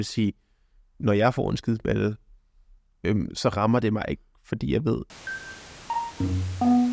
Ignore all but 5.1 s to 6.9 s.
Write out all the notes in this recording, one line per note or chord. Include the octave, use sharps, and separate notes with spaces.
G6
A#5
F#2
B3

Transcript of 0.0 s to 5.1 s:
vil sige, når jeg får en skideballe, øhm, så rammer det mig ikke, fordi jeg ved,